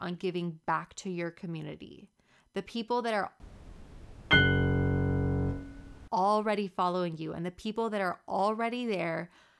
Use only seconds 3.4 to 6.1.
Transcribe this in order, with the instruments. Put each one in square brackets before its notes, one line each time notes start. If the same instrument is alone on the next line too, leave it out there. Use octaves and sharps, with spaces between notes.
[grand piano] F#1 F#6 C7 G7